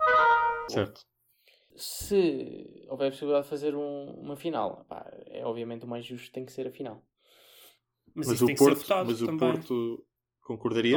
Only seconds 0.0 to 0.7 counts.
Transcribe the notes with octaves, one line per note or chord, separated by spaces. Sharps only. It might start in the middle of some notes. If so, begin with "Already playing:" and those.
D#5
B4
D#5
A#4